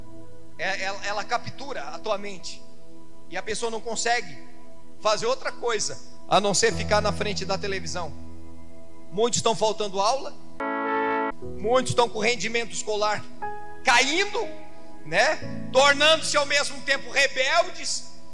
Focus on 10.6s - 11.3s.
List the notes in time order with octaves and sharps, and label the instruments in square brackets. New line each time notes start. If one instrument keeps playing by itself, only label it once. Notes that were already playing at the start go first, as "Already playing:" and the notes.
Already playing: [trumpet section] A3 C#4 E4
A4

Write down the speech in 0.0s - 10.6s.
é, ela, ela captura a tua mente. E a pessoa não consegue fazer outra coisa a não ser ficar na frente da televisão. Muitos estão faltando aula,